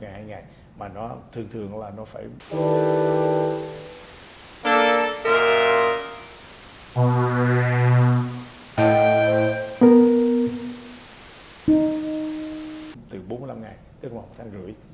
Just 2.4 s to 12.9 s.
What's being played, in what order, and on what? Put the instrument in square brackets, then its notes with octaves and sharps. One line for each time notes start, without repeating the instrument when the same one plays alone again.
[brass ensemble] D#3 E4 G4 A4 B4 D5
[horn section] A#3 D4 A4
F#2 A#2 F4 A#4 D#5 E5
[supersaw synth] B2
[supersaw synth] A2 [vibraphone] D#5 [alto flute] F#5 [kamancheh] G5
[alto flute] C5
[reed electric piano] B3 A#4
[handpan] D#4